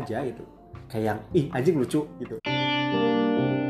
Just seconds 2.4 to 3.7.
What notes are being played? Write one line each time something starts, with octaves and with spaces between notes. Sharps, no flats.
C3 D4
G3 A#3
C3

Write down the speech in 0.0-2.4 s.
aja gitu. Kayak yang ih anjing lucu gitu.